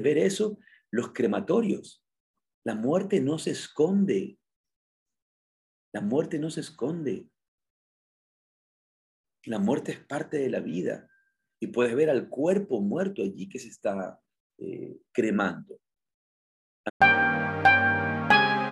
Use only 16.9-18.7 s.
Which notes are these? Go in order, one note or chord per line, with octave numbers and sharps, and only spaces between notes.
G2 D#3 A#3 C#4 G5
G5
C#3 G#3 C4 G4 G#5